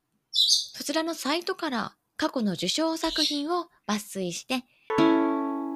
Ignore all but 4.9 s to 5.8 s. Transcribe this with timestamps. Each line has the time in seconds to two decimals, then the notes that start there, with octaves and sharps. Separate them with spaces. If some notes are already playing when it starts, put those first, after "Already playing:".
Already playing: A4 B4 C#5
4.98 C#4 E4